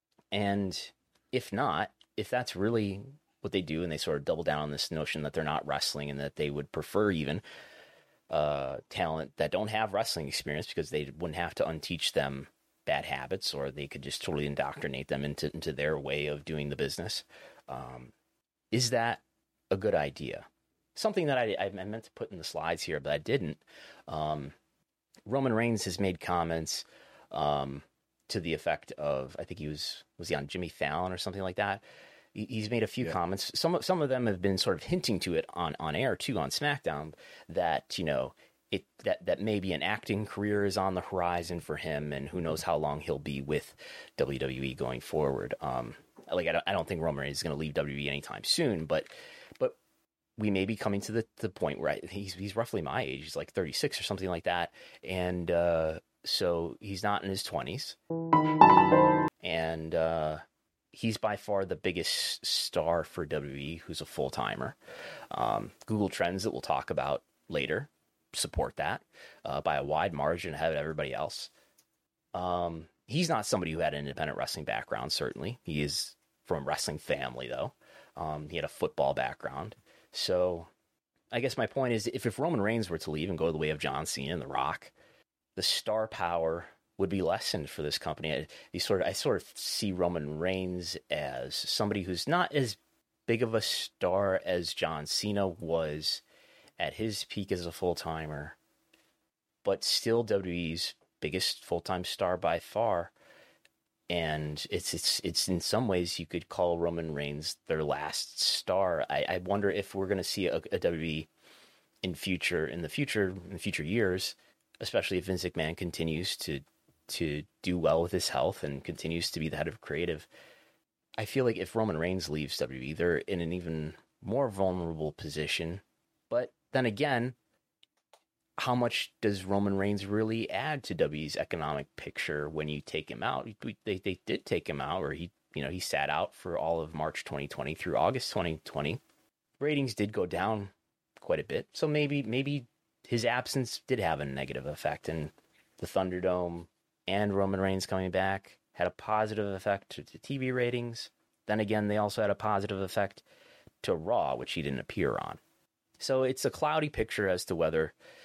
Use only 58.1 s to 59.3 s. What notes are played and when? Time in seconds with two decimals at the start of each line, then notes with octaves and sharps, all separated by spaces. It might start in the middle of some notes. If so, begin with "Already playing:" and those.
Already playing: E3
58.33 D#3 B5
58.61 F#2 A5
58.70 B5
58.77 A5
58.91 D#3 C5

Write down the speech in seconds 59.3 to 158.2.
and uh, he's by far the biggest star for WWE who's a full timer. Um, Google Trends that we'll talk about later support that uh, by a wide margin ahead of everybody else. Um, he's not somebody who had an independent wrestling background, certainly. He is from a wrestling family, though. Um, he had a football background. So I guess my point is if, if Roman Reigns were to leave and go the way of John Cena and The Rock, the star power would be lessened for this company. I, you sort of, I sort of see Roman Reigns as somebody who's not as big of a star as John Cena was at his peak as a full timer, but still WWE's biggest full time star by far. And it's it's it's in some ways you could call Roman Reigns their last star. I, I wonder if we're going to see a, a WWE in future in the future in future years, especially if Vince McMahon continues to to do well with his health and continues to be the head of creative. I feel like if Roman Reigns leaves WWE, they're in an even more vulnerable position. But then again, how much does Roman Reigns really add to WWE's economic picture when you take him out? They, they did take him out, or he you know he sat out for all of March 2020 through August 2020. Ratings did go down quite a bit, so maybe maybe his absence did have a negative effect, and the Thunderdome and Roman Reigns coming back had a positive effect to, to TV ratings. Then again, they also had a positive effect to Raw, which he didn't appear on. So it's a cloudy picture as to whether,